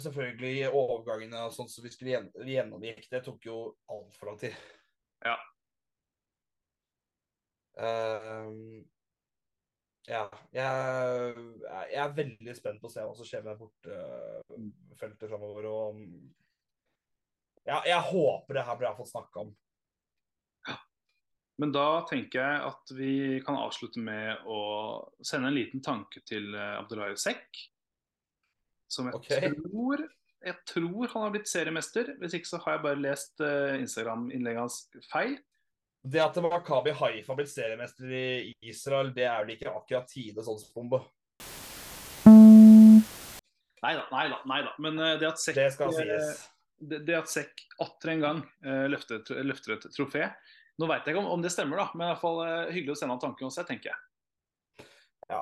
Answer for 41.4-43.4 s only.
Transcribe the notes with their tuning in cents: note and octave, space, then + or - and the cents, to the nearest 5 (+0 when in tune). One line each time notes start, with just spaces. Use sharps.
A3 -10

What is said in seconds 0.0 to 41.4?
selvfølgelig overgangene og sånn som vi skulle gjen gjennomgikk. Det tok jo altfor lang tid. Ja. Uh, ja. Jeg, jeg er veldig spent på å se hva som skjer med bortefeltet framover. Og ja, jeg håper det her blir fått snakka om. Ja. Men da tenker jeg at vi kan avslutte med å sende en liten tanke til eh, Sekk. Som jeg, okay. tror, jeg tror han har blitt seriemester. Hvis ikke så har jeg bare lest uh, Instagram-innlegget hans feil. Det at Makabi Haifa har blitt seriemester i Israel, det er vel ikke akkurat tidenes åndsbombe.